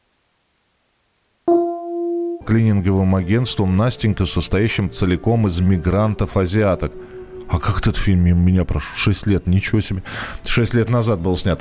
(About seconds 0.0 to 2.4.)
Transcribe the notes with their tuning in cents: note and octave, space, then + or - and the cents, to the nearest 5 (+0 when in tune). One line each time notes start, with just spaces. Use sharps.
F4 -30